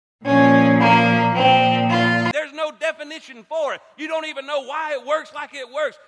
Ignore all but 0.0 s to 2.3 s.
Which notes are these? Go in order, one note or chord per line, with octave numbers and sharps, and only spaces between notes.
A#2 F3 C#4
A#3
A#2 F3 C4
F4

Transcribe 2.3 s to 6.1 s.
There's no definition for it. You don't even know why it works like it works.